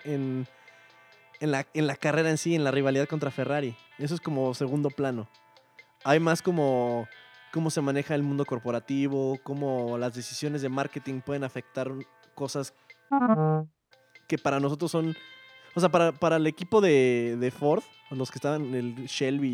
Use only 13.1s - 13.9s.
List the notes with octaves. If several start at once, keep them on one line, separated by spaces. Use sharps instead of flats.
C#4
B3
A3
D#3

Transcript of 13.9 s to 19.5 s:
que para nosotros son. O sea, para, para el equipo de, de Ford, los que estaban, el Shelby